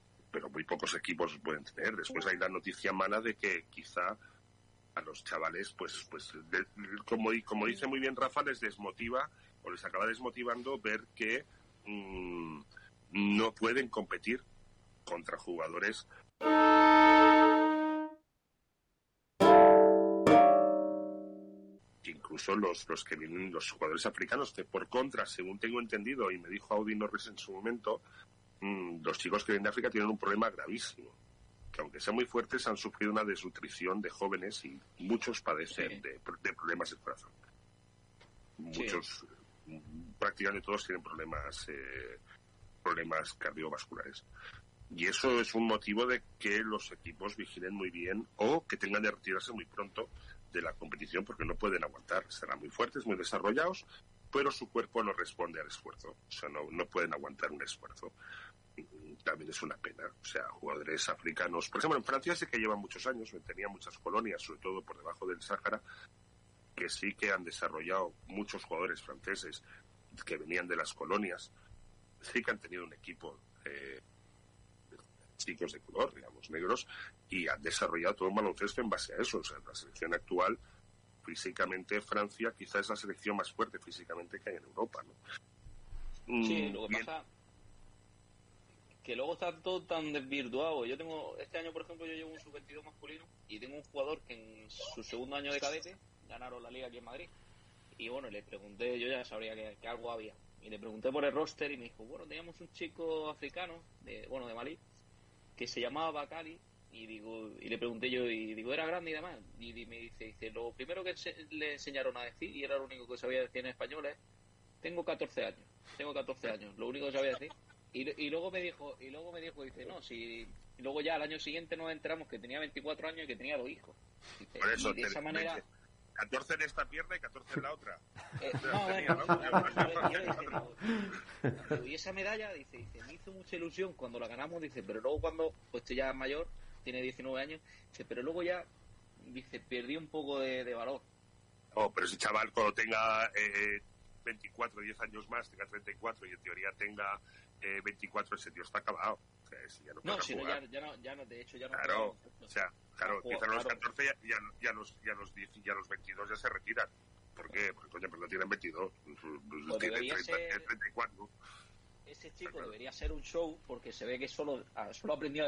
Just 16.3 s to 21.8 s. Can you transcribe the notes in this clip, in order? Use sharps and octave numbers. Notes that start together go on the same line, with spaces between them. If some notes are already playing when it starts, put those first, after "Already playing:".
D#4 A4
G3 E4 F4 A4
D#4 C#5 D5 E5 F5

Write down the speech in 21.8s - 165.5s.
incluso los, los que vienen, los jugadores africanos, que por contra, según tengo entendido, y me dijo Audi Norris en su momento, mm, los chicos que vienen de África tienen un problema gravísimo. Que aunque sean muy fuertes, han sufrido una desnutrición de jóvenes y muchos padecen Sí. de, de problemas del corazón. Muchos, mm, prácticamente todos tienen problemas, eh, problemas cardiovasculares. Y eso es un motivo de que los equipos vigilen muy bien o que tengan de retirarse muy pronto de la competición porque no pueden aguantar. Serán muy fuertes, muy desarrollados, pero su cuerpo no responde al esfuerzo. O sea, no, no pueden aguantar un esfuerzo. También es una pena. O sea, jugadores africanos. Por ejemplo, en Francia sí que llevan muchos años, tenía muchas colonias, sobre todo por debajo del Sáhara, que sí que han desarrollado muchos jugadores franceses que venían de las colonias. Sí que han tenido un equipo. Eh, chicos de color, digamos, negros, y han desarrollado todo un baloncesto en base a eso. O sea, la selección actual, físicamente, Francia quizás es la selección más fuerte físicamente que hay en Europa, ¿no? Sí, Mm, lo que bien. pasa que luego está todo tan desvirtuado. Yo tengo, este año, por ejemplo, yo llevo un sub-22 masculino y tengo un jugador que en su segundo año de cadete ganaron la liga aquí en Madrid. Y bueno, le pregunté, yo ya sabría que, algo había. Y le pregunté por el roster y me dijo, bueno, teníamos un chico africano, de, bueno, de Malí, que se llamaba Bakali. Y digo, y le pregunté yo, y digo, era grande y demás. Y, y me dice, dice, lo primero que se- le enseñaron a decir, y era lo único que sabía decir en español, es, tengo 14 años, tengo 14 años, lo único que sabía decir. Y, y luego me dijo, y luego me dijo, dice, no, si y luego ya al año siguiente nos enteramos que tenía 24 años y que tenía dos hijos. Dice, Por eso, y de te- esa manera, 14 en esta pierna y 14 en la otra. eh, y esa medalla, dice, dice, me hizo mucha ilusión cuando la ganamos, dice, pero luego cuando, pues este ya es mayor, tiene 19 años, dice, pero luego ya, dice, perdí un poco de, de valor. Oh, pero ese chaval cuando tenga eh, 24, 10 años más, tenga 34 y en teoría tenga eh, 24, ese tío está acabado. O sea, ese ya no, No, si no, jugar. ya, ya no, ya no, de hecho ya no. Claro, o sea, claro, empiezan a los claro. 14 ya, ya, ya los, ya los 10 y ya los 22 ya se retiran. ¿Por qué? Porque coño, pero no tienen 22, pues, Pues tienen debería 30, ser- 34. ese chico debería ser un show porque se ve que solo, ah, solo aprendió a